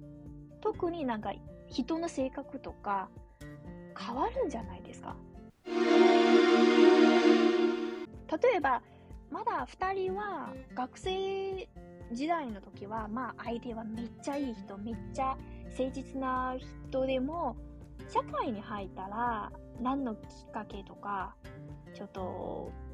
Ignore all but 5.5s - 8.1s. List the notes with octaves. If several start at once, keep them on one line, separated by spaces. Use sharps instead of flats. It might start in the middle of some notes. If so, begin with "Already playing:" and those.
A#3 D#4 F4 F#4 F5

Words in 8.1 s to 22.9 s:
例えば、まだ二人は学生時代の時は、まあ相手はめっちゃいい人、めっちゃ誠実な人でも、社会に入ったら、何のきっかけとか、ちょっと、